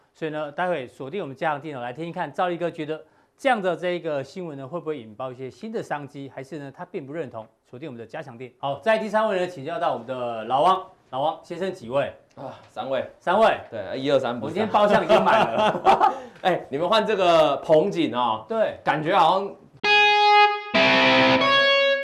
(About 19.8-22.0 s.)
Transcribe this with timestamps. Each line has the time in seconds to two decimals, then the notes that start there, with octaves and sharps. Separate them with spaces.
19.84 G#4
20.75 C4 E4
21.42 C#5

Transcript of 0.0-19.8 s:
所以呢，待会锁定我们加强电哦，来听听看，赵立哥觉得这样的这个新闻呢，会不会引爆一些新的商机，还是呢，他并不认同？锁定我们的加强店。好，在第三位呢，请教到我们的老汪，老汪先生几位？啊，三位，三位。对，一二三，我今天包厢已经满了。哎，你们换这个鹏景哦，对，感觉好像，